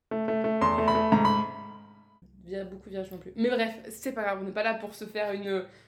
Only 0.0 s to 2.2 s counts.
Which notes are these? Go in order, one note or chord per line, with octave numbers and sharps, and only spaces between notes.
A3
A3
A3
E2 C6
A3
B5
A3
G#2 A#5
B5